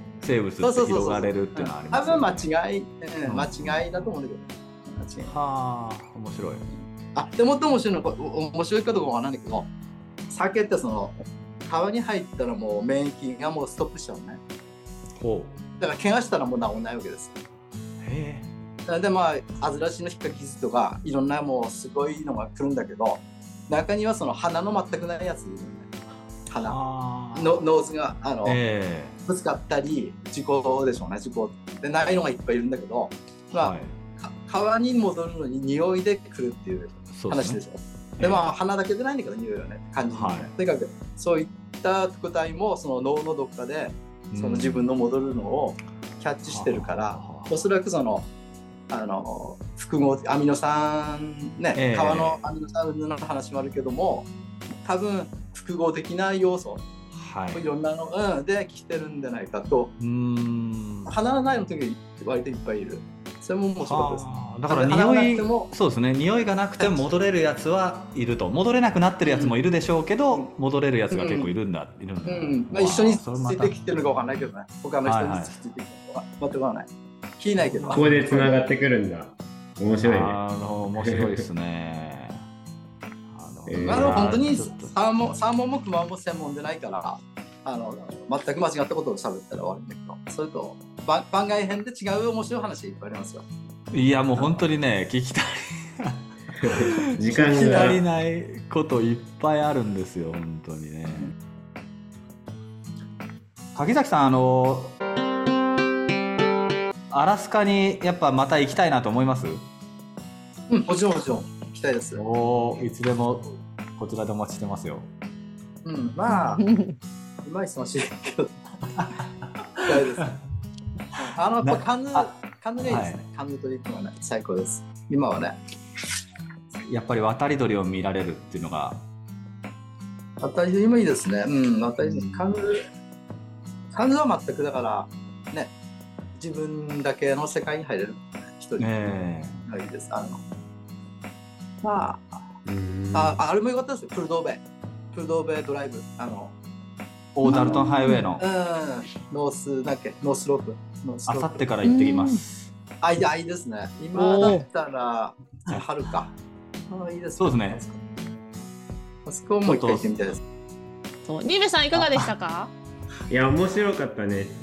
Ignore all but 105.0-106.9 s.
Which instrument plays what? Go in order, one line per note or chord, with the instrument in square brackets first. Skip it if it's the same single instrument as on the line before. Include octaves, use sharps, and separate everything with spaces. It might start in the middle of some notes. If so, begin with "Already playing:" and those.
Already playing: [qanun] G3 G4 [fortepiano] A#4 C5 D5
[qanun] C4
C4
G4
G3
[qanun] G3 [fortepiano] A4
[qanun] G3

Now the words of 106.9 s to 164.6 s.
アラスカにやっぱまた行きたいなと思います？うんもちろんもちろん行きたいですおーいつでもこちらでお待ちしてますよ。うんまあ今忙しいけど。行きたいです。あのやっぱカンヌあカンヌがいいですね、カンヌトリップはね最高です。今はね。やっぱり渡り鳥を見られるっていうのが。渡り鳥もいいですね。うん渡り鳥。カンヌカンヌは全くだからね。自分だけの世界に入れる。一人ねがいいです。あの。まあ、うん。あ、あれも良かったですよ。プルドーベ。プルドーベドライブ。あの、オーダルトンハイウェイの。うん、ノース、だっけ、ノースロープ。ノースロープ。あさってから行ってきますあ、いいあいいですね。今だったら、春か。あいいですそうですね。あそこもう一回行ってみたいです。そう。ニベさんいかがでしたか？いや、面白かったね。